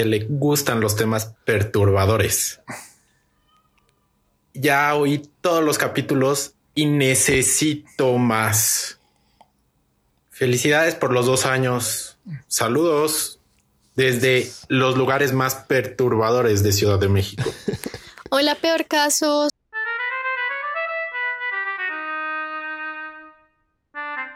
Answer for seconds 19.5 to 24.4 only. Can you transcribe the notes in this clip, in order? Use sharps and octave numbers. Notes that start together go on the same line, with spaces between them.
A4
A#4
B4
C5
C5
B4
C#5
D5
E5
E5
B4
B4
G4
G4
F#4
D#4
D4
C4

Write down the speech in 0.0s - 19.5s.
le gustan los temas perturbadores ya oí todos los capítulos y necesito más. Felicidades por los dos años. Saludos desde los lugares más perturbadores de Ciudad de México. Hola, peor caso.